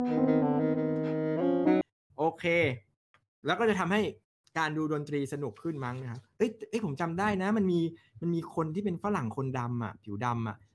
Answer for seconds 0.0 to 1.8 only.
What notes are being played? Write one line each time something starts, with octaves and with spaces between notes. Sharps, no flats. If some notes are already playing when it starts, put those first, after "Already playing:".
Already playing: B3
D#3
C4
D#3
D3
D#3
D#3
E3
F3 C#4
F#3 D#4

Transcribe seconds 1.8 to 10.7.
โอเคแล้วก็จะทำให้การดูดนตรีสนุกขึ้นมั้งนะครับเอ้ยเอ้ยผมจำได้นะ มันมีมันมีคนที่เป็นฝรั่งคนดำอะ ผิวดำอะ